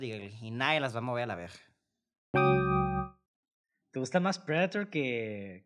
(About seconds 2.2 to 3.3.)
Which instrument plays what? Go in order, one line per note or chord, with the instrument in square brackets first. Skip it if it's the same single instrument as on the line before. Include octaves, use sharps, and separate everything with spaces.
[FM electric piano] C#2 F#3 G5 D6 D#6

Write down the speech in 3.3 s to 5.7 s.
¿Te gusta más Predator que.